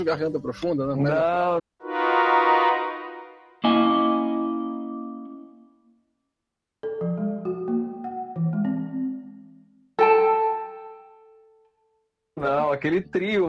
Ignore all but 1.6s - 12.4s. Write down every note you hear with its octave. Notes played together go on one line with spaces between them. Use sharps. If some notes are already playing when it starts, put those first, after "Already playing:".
D#4 F4 F#4 A#4 B4
A#3 C#4 E4 D#5 G#5
A4
F3
G#3
F#4
A#3
F#5
E3
G#3
C4
A4 G5 A5